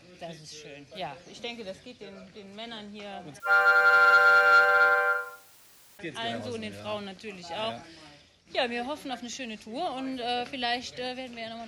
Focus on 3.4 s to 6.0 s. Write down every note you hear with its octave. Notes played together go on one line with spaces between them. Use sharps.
B4 D5 G5 C6 F6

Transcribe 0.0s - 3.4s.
Das ist schön. Ja, ich denke, das geht den, den Männern hier